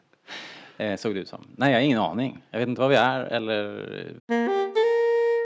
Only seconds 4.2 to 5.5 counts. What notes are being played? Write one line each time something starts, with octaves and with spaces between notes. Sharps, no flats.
A#3
G4
A4
A#4